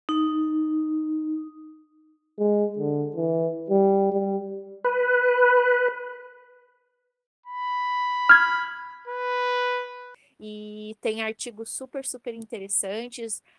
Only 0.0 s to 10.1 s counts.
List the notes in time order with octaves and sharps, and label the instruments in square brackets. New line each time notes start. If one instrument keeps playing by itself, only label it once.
[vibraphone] D#4
[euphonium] G#3
D3
E3
G3
G3
[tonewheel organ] B4
[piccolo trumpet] B5
[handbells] F6 G#6
[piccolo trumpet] B4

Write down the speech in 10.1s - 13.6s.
e tem artigos super, super interessantes,